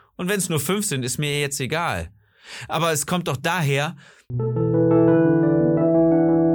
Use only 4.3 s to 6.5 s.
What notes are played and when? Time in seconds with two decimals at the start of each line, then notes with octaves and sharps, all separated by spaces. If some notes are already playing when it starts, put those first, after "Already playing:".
Already playing: B2
4.39 A3 A4
4.56 E3 A4
4.74 E3 B4
4.91 E3 A4
5.08 D3 B4
5.25 D3
5.43 D3 D5
5.60 B3
5.77 E3 E5
5.95 E3
6.11 D4 F#5
6.29 E3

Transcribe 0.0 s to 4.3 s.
Und wenn es nur 5 sind, ist mir jetzt egal. Aber es kommt doch daher,